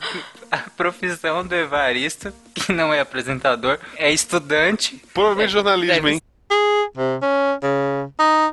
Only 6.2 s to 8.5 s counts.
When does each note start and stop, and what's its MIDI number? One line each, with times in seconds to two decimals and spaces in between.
6.51 6.83 68
6.98 7.15 48
7.22 7.52 61
7.63 8.03 49
8.19 8.46 63